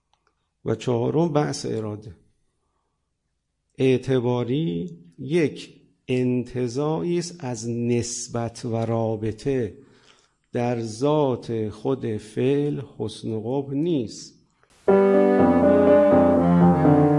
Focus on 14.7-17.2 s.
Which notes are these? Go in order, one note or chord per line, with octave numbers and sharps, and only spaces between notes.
G3 B3
D4
F2
G#3 D4
D4
F2
F3 C4
F2
D#3
D3